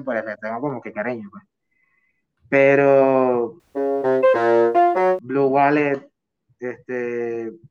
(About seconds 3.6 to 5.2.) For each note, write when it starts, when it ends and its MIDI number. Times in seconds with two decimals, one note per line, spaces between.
3.76 3.97 49
4.04 4.17 48
4.22 4.30 72
4.34 4.66 46
4.75 4.89 65
4.95 5.11 54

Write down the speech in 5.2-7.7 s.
Blue Wallet, este,